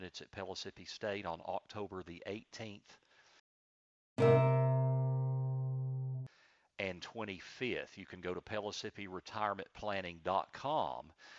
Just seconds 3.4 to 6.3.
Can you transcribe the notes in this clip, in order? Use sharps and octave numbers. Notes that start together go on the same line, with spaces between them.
C3 A#4 E5